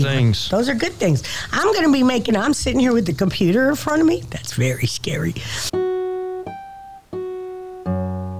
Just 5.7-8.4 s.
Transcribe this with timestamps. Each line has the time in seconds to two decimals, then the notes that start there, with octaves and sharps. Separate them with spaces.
5.73 F#4
6.46 G5
7.13 F#4
7.86 F#2